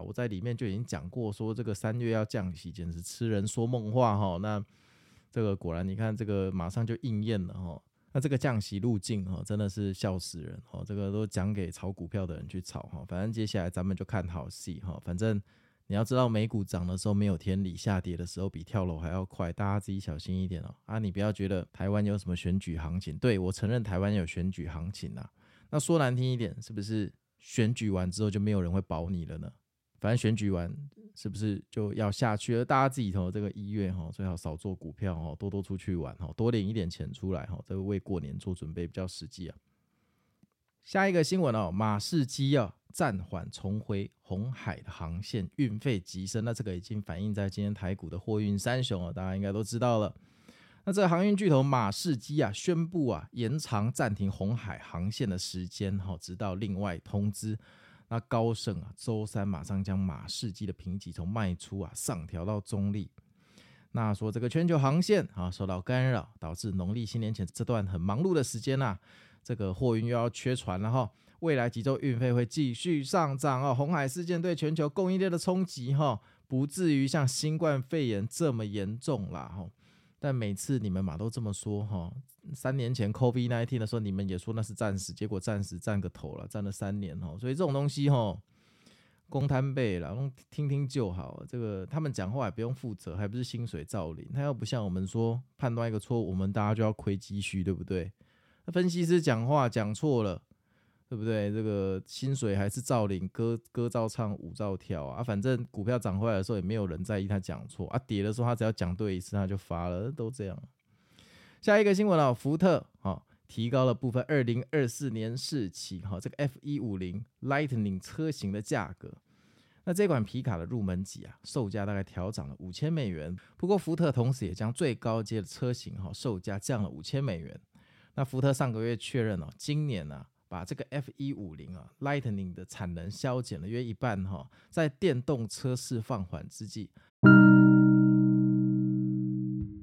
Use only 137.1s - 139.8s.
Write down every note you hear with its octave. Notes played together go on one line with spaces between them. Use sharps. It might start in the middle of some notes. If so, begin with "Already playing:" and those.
C3 G3 D#4 F6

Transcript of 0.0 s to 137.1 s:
我在里面就已经讲过，说这个三月要降息，简直痴人说梦话，哈。那这个果然，你看这个马上就应验了，哈。那这个降息路径，哈，真的是笑死人，哈。这个都讲给炒股票的人去炒，哈。反正接下来咱们就看好戏，哈。反正你要知道，美股涨的时候没有天理，下跌的时候比跳楼还要快，大家自己小心一点哦。啊，你不要觉得台湾有什么选举行情，对，我承认台湾有选举行情呐。那说难听一点，是不是选举完之后就没有人会保你了呢？反正选举完是不是就要下去了？大家自己投这个一月哈，最好少做股票哈，多多出去玩哈，多领一点钱出来哈，这个为过年做准备比较实际啊。下一个新闻哦，马士基要暂缓重回红海的航线，运费急升，那这个已经反映在今天台股的货运三雄哦，大家应该都知道了。那这个航运巨头马士基啊，宣布啊延长暂停红海航线的时间，哈，直到另外通知。那高盛啊，周三马上将马士基的评级从卖出啊上调到中立。那说这个全球航线啊受到干扰，导致农历新年前这段很忙碌的时间呐，这个货运又要缺船了哈。未来几周运费会继续上涨啊。红海事件对全球供应链的冲击哈，不至于像新冠肺炎这么严重啦哈。但每次你们嘛都这么说哈，三年前 COVID-19 的时候，你们也说那是暂时，结果暂时占个头了，占了三年哈，所以这种东西哈，公摊背了，听听就好。这个他们讲话也不用负责，还不是薪水照领。他又不像我们说判断一个错误，我们大家就要亏积蓄，对不对？那分析师讲话讲错了。对不对？这个薪水还是照领，歌歌照唱，舞照跳啊！反正股票涨回来的时候，也没有人在意他讲错啊。跌的时候，他只要讲对一次，他就发了，都这样。下一个新闻啊，福特啊提高了部分二零二四年式起哈这个 F 一五零 Lightning 车型的价格。那这款皮卡的入门级啊，售价大概调涨了五千美元。不过福特同时也将最高阶的车型哈售价降了五千美元。那福特上个月确认哦，今年呢。把这个 F 一五零啊，Lightning 的产能削减了约一半哈，在电动车市放缓之际，